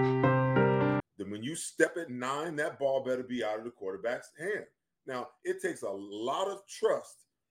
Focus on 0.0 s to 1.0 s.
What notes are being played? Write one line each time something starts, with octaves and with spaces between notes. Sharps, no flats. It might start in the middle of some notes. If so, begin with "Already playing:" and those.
Already playing: C3 G4
C3 C5
G3 A#4
D4